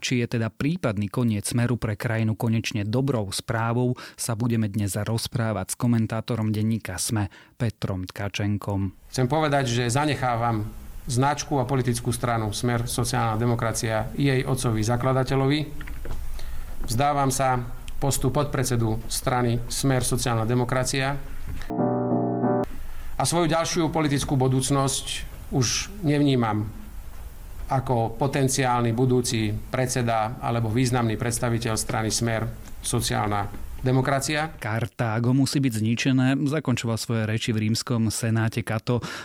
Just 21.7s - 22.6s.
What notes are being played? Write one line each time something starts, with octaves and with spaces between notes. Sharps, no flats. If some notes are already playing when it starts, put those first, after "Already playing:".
Already playing: B1
B2 G3
B1
B2 G3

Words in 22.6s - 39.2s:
a svoju ďalšiu politickú budúcnosť už nevnímam ako potenciálny budúci predseda alebo významný predstaviteľ strany Smer sociálna demokracia. Kartágo musí byť zničené, zakončoval svoje reči v rímskom senáte Kato